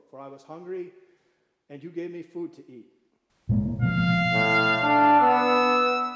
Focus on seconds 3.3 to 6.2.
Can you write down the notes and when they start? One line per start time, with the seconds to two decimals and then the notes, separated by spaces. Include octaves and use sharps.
3.49 A#2 G#3 A#3
3.82 B2 F3 F5
4.33 A2
4.82 D4
5.21 B3 E6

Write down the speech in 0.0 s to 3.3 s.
For I was hungry, and you gave me food to eat.